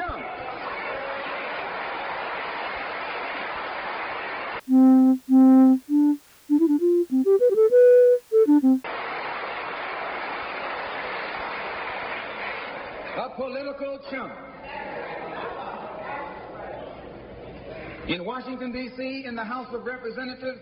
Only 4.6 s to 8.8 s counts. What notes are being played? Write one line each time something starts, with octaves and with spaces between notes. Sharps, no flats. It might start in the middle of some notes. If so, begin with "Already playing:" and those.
C4
C4
D4
D4
E4
D4
F4
C4
G4
B4
G4
A4
B4
A4
D4
C4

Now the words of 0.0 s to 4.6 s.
chump.